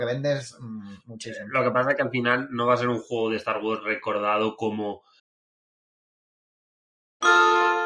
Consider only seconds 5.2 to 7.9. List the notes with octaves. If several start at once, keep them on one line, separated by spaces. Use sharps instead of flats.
F4 A4 D#6 F6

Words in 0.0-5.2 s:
vendes mm, muchísimo. Lo que pasa es que al final no va a ser un juego de Star Wars recordado como,